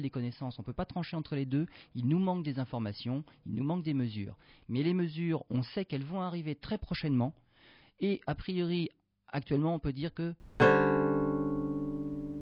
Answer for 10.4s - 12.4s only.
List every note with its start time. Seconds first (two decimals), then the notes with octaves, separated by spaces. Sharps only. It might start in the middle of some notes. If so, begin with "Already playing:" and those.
10.60 D3 G3 C#4 C5